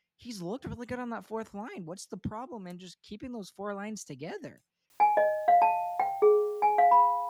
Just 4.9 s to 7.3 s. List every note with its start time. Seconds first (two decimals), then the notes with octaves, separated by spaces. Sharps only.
5.00 G#5
5.17 D#5
5.48 F5
5.62 A5
6.00 G5
6.22 G#4
6.62 G#5
6.78 F5
6.91 B5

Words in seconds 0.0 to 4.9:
he's looked really good on that fourth line. What's the problem in just keeping those four lines together?